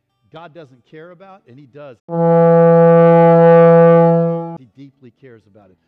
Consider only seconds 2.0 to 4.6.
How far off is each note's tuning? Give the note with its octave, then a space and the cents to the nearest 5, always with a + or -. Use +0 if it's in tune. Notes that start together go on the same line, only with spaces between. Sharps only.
E3 +25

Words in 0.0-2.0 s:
God doesn't care about, and He does.